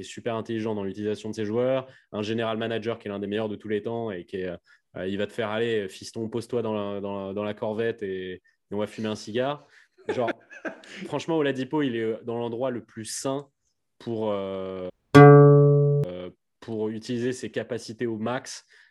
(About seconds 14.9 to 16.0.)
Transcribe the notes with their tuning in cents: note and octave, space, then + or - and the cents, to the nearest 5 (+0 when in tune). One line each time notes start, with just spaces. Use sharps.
D3 -35